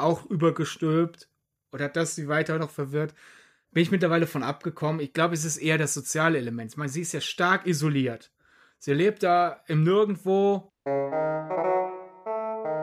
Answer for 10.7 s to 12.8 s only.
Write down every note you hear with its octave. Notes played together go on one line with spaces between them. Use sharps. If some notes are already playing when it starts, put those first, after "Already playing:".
C#3
D#3
F#3
E3
F#3
A3
D#3